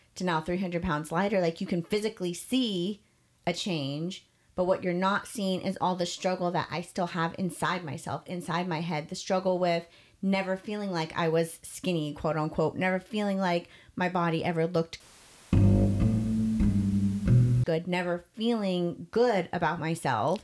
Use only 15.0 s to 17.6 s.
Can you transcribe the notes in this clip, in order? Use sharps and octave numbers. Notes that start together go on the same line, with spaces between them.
G1 G2
A2 A3
G2 G#3
E1 B2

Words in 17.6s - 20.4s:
good, never feeling good about myself.